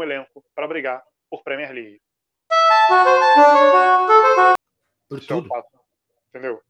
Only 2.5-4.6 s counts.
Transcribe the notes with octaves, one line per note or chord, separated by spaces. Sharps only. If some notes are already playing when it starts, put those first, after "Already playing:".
E5
A5
F#4
C5
A5
D4
C#5
F#4
A4
C5
F#4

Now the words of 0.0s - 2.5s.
elenco para brigar por Premier League.